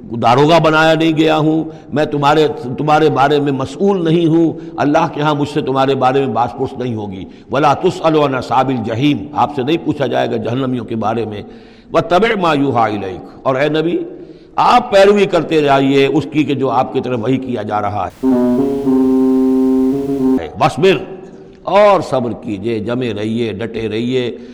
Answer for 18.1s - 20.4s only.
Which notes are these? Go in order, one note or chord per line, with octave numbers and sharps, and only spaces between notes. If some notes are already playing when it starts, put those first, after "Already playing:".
C3
B2
C#3
C3
C#3
C#3
C3